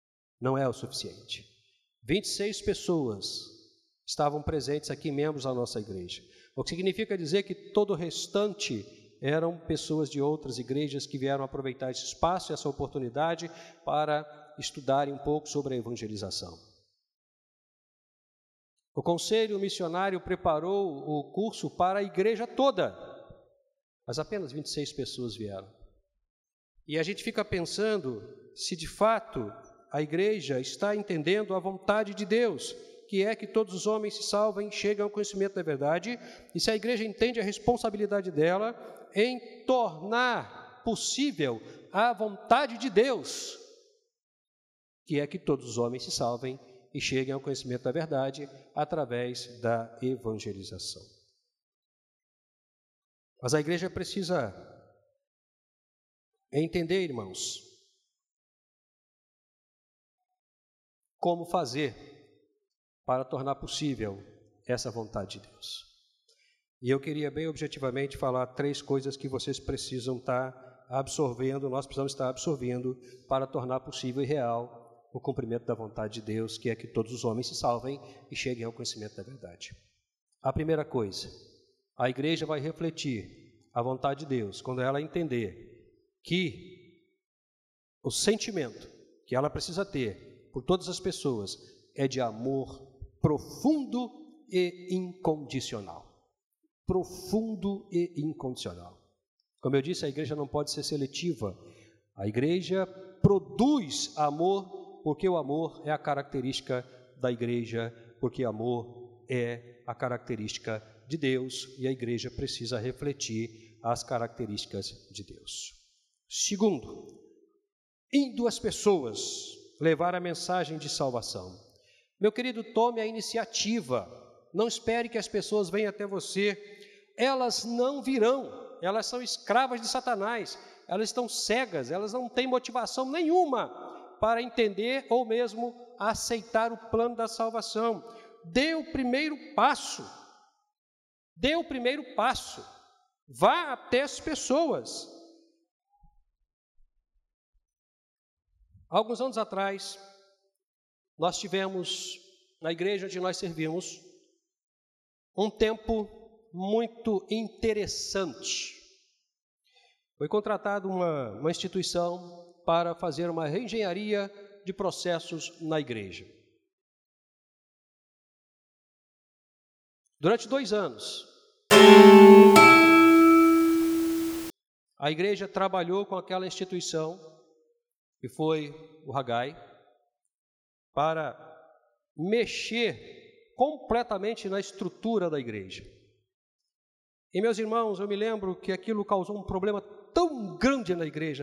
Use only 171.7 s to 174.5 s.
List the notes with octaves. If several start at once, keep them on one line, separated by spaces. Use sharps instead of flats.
G#3 A3 G4 G#5
E4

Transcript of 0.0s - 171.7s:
não é o suficiente. 26 pessoas estavam presentes aqui, membros da nossa igreja. O que significa dizer que todo o restante eram pessoas de outras igrejas que vieram aproveitar esse espaço e essa oportunidade para estudarem um pouco sobre a evangelização. O conselho missionário preparou o curso para a igreja toda, mas apenas 26 pessoas vieram. E a gente fica pensando se de fato a igreja está entendendo a vontade de Deus, que é que todos os homens se salvem, chegam ao conhecimento da verdade, e se a igreja entende a responsabilidade dela em tornar possível a vontade de Deus, que é que todos os homens se salvem e cheguem ao conhecimento da verdade através da evangelização. Mas a igreja precisa entender, irmãos, como fazer para tornar possível essa vontade de Deus. E eu queria bem objetivamente falar três coisas que vocês precisam estar absorvendo, nós precisamos estar absorvendo para tornar possível e real o cumprimento da vontade de Deus, que é que todos os homens se salvem e cheguem ao conhecimento da verdade. A primeira coisa, a igreja vai refletir a vontade de Deus quando ela entender que o sentimento que ela precisa ter por todas as pessoas é de amor profundo e incondicional. Profundo e incondicional. Como eu disse, a igreja não pode ser seletiva. A igreja produz amor, porque o amor é a característica da igreja, porque amor é a característica de Deus e a igreja precisa refletir as características de Deus. Segundo, indo as pessoas levar a mensagem de salvação. Meu querido, tome a iniciativa. Não espere que as pessoas venham até você. Elas não virão. Elas são escravas de Satanás. Elas estão cegas, elas não têm motivação nenhuma para entender ou mesmo aceitar o plano da salvação. Dê o primeiro passo. Dê o primeiro passo. Vá até as pessoas. Alguns anos atrás, nós tivemos na igreja onde nós servimos um tempo muito interessante. Foi contratada uma, uma instituição para fazer uma reengenharia de processos na igreja. Durante dois anos,